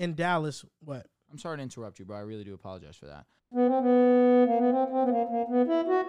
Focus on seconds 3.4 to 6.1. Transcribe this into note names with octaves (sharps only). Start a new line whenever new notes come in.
B3
C4
B3
A#3
B3
C4
C4
B3
A#3
A#3
B3
E4
F#4